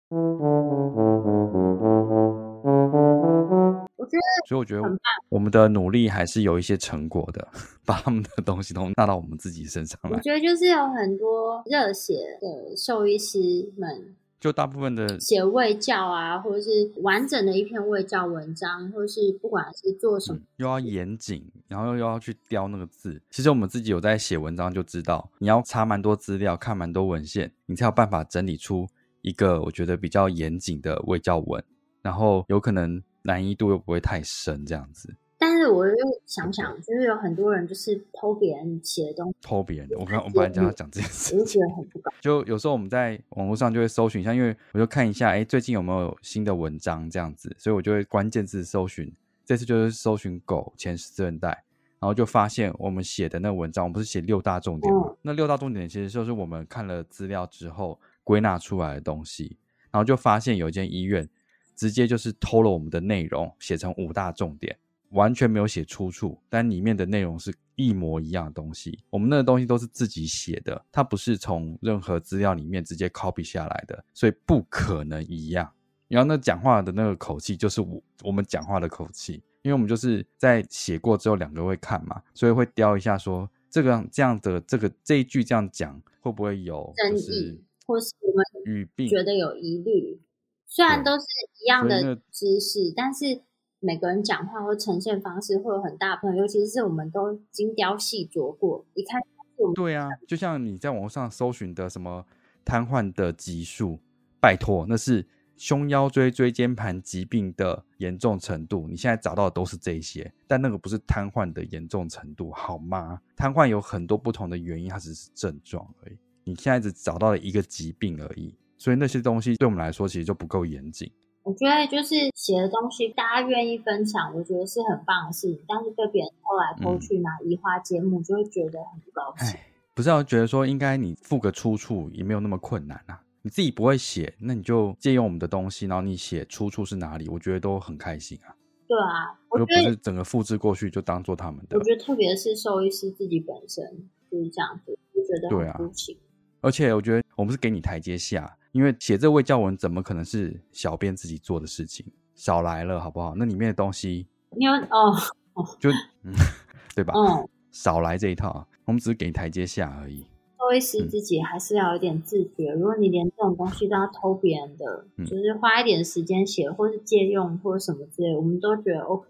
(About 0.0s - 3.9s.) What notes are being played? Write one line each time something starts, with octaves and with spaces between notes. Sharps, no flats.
E3
D3
C#3
A2
G#2
F#2
A2
A2
C#3
D3
E3
F#3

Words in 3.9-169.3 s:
我觉得，所以我觉得我们的努力还是有一些成果的，把他们的东西都纳到我们自己身上来。我觉得就是有很多热血的兽医师们，就大部分的写卫教啊，或者是完整的一篇卫教文章，或者是不管是做什么，又要严谨，然后又要去雕那个字。其实我们自己有在写文章，就知道你要查蛮多资料，看蛮多文献，你才有办法整理出一个我觉得比较严谨的卫教文，然后有可能。难易度又不会太深，这样子。但是我又想想，就是有很多人就是偷别人写的东西，偷别人的。我刚我本来叫他讲这件事，我就觉得很不高。就有时候我们在网络上就会搜寻一下，因为我就看一下，哎，最近有没有新的文章这样子，所以我就会关键字搜寻。这次就是搜寻狗前十韧带，然后就发现我们写的那文章，我们不是写六大重点吗？那六大重点其实就是我们看了资料之后归纳出来的东西，然后就发现有一间医院。直接就是偷了我们的内容，写成五大重点，完全没有写出处，但里面的内容是一模一样的东西。我们那个东西都是自己写的，它不是从任何资料里面直接 copy 下来的，所以不可能一样。然后那讲话的那个口气就是我我们讲话的口气，因为我们就是在写过之后两个会看嘛，所以会雕一下说这个这样的这个这一句这样讲会不会有争议，或是我们语病觉得有疑虑。虽然都是一样的知识，但是每个人讲话或呈现方式会有很大不同，尤其是我们都精雕细琢过。一看，对啊，就像你在网络上搜寻的什么瘫痪的级数，拜托，那是胸腰椎椎间盘疾病的严重程度。你现在找到的都是这些，但那个不是瘫痪的严重程度，好吗？瘫痪有很多不同的原因，它只是症状而已。你现在只找到了一个疾病而已。所以那些东西对我们来说其实就不够严谨。我觉得就是写的东西，大家愿意分享，我觉得是很棒的事情。但是被别人偷来偷去拿移花接木，就会觉得很不高兴。不是要觉得说应该你付个出处也没有那么困难啊。你自己不会写，那你就借用我们的东西，然后你写出处是哪里，我觉得都很开心啊。对啊，我就不是整个复制过去就当做他们的。我觉得特别是兽医师自己本身就是这样子，就觉得很不情。而且我觉得我们是给你台阶下。因为写这位教文怎么可能是小编自己做的事情？少来了好不好？那里面的东西，你有哦，就对吧？嗯，少来这一套，我们只是给台阶下而已。作为师自己还是要有点自觉。如果你连这种东西都要偷别人的，就是花一点时间写，或是借用，或者什么之类，我们都觉得 OK。